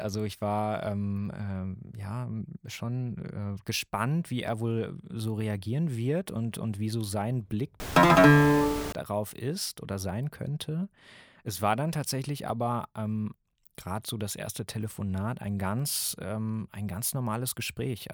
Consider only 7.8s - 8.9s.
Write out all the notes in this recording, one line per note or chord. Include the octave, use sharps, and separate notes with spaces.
F2
F3
E2
F#2
D3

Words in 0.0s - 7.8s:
Also ich war ähm, äh, ja schon äh, gespannt, wie er wohl so reagieren wird und, und wie so sein Blick